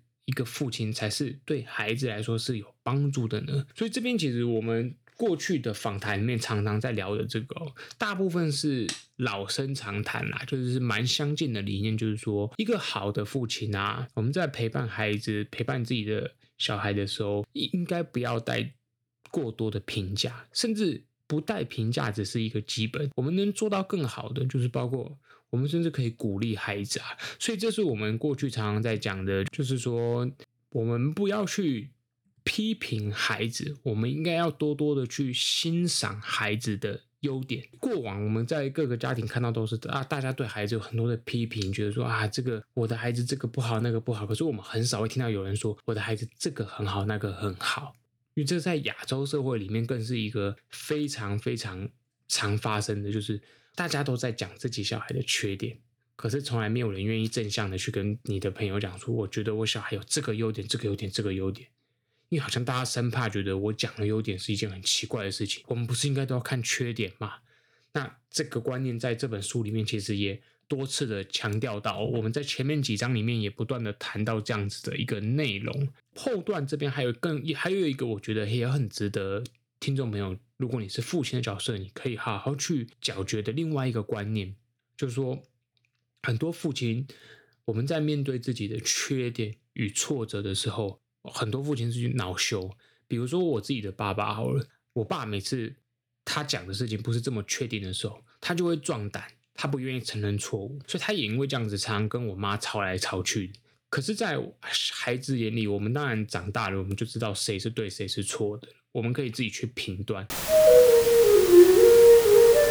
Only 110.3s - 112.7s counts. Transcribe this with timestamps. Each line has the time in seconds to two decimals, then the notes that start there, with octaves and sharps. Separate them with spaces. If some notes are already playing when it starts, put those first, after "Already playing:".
110.48 D#5
110.67 B4
110.86 A#4
111.04 A#4
111.24 G#4
111.35 F#4
111.48 F4
111.61 F#4
111.79 A#4
112.26 G#4
112.35 A#4
112.54 D5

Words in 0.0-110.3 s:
一个父亲才是对孩子来说是有帮助的呢。所以这边其实我们过去的访谈里面常常在聊的这个，大部分是老生常谈啦，就是蛮相近的理念，就是说一个好的父亲啊，我们在陪伴孩子、陪伴自己的小孩的时候，应该不要带过多的评价，甚至。不带评价只是一个基本，我们能做到更好的，就是包括我们甚至可以鼓励孩子啊。所以这是我们过去常常在讲的，就是说我们不要去批评孩子，我们应该要多多的去欣赏孩子的优点。过往我们在各个家庭看到都是啊，大家对孩子有很多的批评，觉得说啊，这个我的孩子这个不好，那个不好。可是我们很少会听到有人说我的孩子这个很好，那个很好。因为这在亚洲社会里面更是一个非常非常常发生的，就是大家都在讲自己小孩的缺点，可是从来没有人愿意正向的去跟你的朋友讲说，我觉得我小孩有这个优点，这个优点，这个优点。因为好像大家生怕觉得我讲的优点是一件很奇怪的事情，我们不是应该都要看缺点吗？那这个观念在这本书里面其实也多次的强调到，我们在前面几章里面也不断的谈到这样子的一个内容。后段这边还有更还有一个，我觉得也很值得听众朋友，如果你是父亲的角色，你可以好好去咀嚼的另外一个观念，就是说，很多父亲我们在面对自己的缺点与挫折的时候，很多父亲是去恼羞。比如说我自己的爸爸好了，我爸每次。他讲的事情不是这么确定的时候，他就会壮胆，他不愿意承认错误，所以他也因为这样子，常常跟我妈吵来吵去。可是，在孩子眼里，我们当然长大了，我们就知道谁是对，谁是错的，我们可以自己去评断。